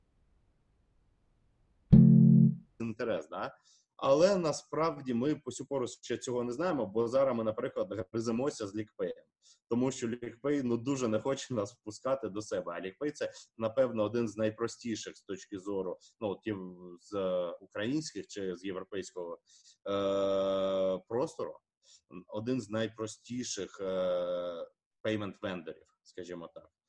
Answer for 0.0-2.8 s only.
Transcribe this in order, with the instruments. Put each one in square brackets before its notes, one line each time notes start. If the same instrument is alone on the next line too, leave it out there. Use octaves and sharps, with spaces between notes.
[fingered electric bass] C#3 F3 A3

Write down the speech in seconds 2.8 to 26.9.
інтерес. Да? Але насправді ми по сю пору ще цього не знаємо, бо зараз ми, наприклад, гриземося з лікпеєм, тому що лікпей ну дуже не хоче нас впускати до себе. А лікпей це напевно один з найпростіших з точки зору ну ті з українських чи з європейського е- простору один з найпростіших payment вендорів, скажімо так.